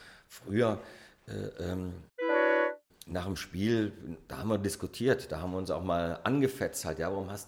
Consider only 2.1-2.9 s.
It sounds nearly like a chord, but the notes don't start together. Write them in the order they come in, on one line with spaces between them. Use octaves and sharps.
B4 E4 D4 C#5 F#4